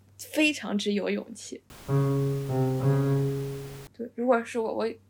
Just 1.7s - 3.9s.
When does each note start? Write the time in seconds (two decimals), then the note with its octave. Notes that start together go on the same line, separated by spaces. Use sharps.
1.89 C#3
2.49 C3
2.79 C#3